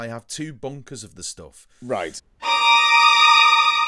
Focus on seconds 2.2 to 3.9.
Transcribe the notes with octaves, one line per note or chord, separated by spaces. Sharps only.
A#5 D6 D#6